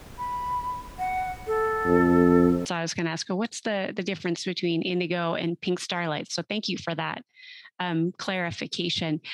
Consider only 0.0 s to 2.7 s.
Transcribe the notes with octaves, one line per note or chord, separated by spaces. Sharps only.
B5
F#5
A4
F2